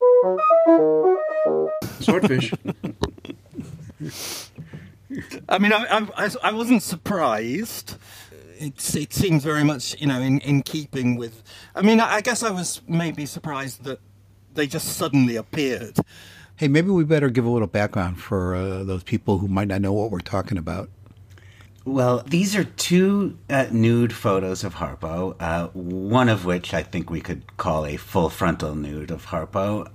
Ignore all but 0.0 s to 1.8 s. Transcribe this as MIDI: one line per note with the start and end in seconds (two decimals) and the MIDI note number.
0.01 0.22 71
0.23 0.32 54
0.38 0.48 87
0.50 0.63 76
0.66 0.75 64
0.78 1.03 51
1.03 1.13 66
1.15 1.26 75
1.28 1.44 75
1.46 1.64 39
1.66 1.79 75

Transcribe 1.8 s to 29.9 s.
Swordfish. I mean, I, I, I wasn't surprised. It's, it seems very much, you know, in, in keeping with. I mean, I, I guess I was maybe surprised that they just suddenly appeared. Hey, maybe we better give a little background for uh, those people who might not know what we're talking about. Well, these are two uh, nude photos of Harpo, uh, one of which I think we could call a full frontal nude of Harpo.